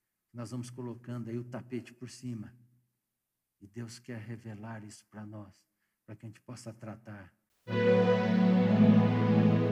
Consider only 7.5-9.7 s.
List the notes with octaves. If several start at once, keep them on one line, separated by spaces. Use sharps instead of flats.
A2 F#3 B3 B4
A2 E3 G#3 B3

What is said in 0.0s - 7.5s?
nós vamos colocando aí o tapete por cima. E Deus quer revelar isso para nós, para que a gente possa tratar,